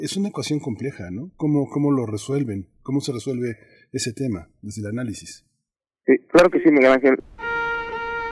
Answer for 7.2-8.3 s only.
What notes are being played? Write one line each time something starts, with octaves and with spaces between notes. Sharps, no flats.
A#4
A#4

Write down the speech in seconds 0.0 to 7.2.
Es una ecuación compleja, ¿no? ¿Cómo, cómo lo resuelven? ¿Cómo se resuelve ese tema desde el análisis? claro que sí, Miguel Ángel.